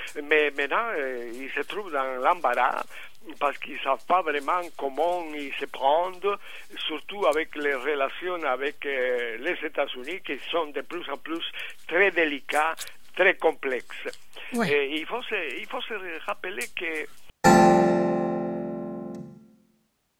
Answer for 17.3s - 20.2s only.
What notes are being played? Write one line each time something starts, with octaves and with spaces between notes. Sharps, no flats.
D2 C3 F3 G3 A5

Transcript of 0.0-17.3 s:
mais maintenant eh, il se trouve dans l'embarras parce qu'ils ne savent pas vraiment comment ils se prendre, surtout avec les relations avec euh, les États-Unis qui sont de plus en plus très délicats, très complexes. Et il, faut se, il faut se rappeler que